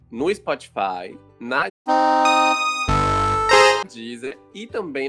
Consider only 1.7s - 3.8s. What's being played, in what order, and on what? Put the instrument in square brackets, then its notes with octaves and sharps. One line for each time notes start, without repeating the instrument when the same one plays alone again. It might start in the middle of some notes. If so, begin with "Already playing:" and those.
[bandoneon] C4 D#4
[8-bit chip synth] D#6
[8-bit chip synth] G1 [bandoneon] A4
[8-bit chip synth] G#4 C5 A#5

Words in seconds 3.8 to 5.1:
Deezer e também